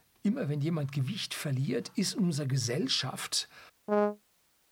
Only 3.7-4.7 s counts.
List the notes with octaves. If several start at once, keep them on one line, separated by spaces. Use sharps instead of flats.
G#3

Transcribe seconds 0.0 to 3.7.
immer wenn jemand Gewicht verliert, ist in unserer Gesellschaft